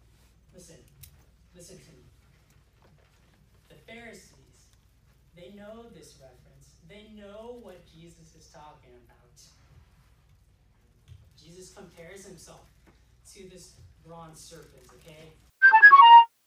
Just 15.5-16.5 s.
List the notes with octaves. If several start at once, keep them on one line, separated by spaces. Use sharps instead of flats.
G6
A5
G#6
C#6
A#5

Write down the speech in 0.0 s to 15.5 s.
listen, listen to me. The Pharisees, they know this reference, they know what Jesus is talking about. Jesus compares himself to this bronze serpent, okay?